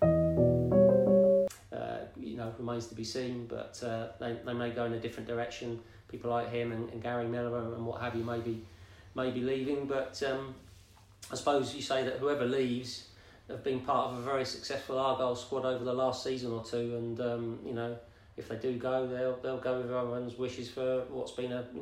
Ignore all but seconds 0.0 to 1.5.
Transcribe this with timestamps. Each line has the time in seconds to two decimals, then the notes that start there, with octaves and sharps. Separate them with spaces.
0.02 E2 D#5
0.37 B2 D5
0.72 G3 C#5
0.89 C5
1.06 G3 C#5
1.24 C#5